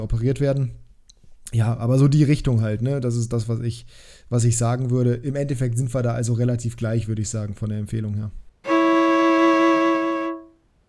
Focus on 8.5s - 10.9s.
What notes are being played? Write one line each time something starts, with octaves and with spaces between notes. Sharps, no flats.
E4 C#5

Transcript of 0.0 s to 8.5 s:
operiert werden. Ja, aber so die Richtung halt, ne? Das ist das, was ich, was ich sagen würde. Im Endeffekt sind wir da also relativ gleich, würde ich sagen, von der Empfehlung her.